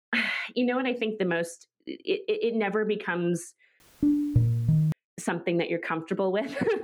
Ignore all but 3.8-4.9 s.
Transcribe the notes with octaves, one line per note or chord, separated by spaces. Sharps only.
D4
A#2
D#3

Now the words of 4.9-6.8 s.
something that you're comfortable with.